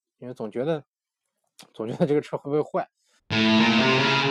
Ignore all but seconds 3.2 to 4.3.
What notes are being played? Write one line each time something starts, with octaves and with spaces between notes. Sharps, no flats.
A2
A#2
C3
C#3